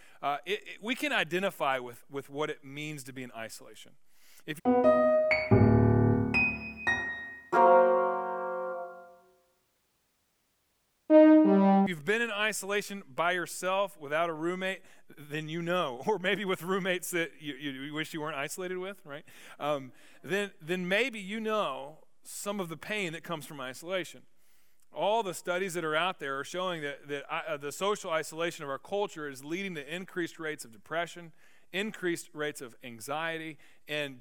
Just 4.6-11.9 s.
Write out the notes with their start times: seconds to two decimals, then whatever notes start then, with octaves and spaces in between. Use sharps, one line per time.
4.65 B3
4.84 D#5
5.31 C#7
5.51 D1
6.34 D#7
6.87 A#6
7.52 F#3 A#3 A#4 C5
11.10 D#4
11.45 G3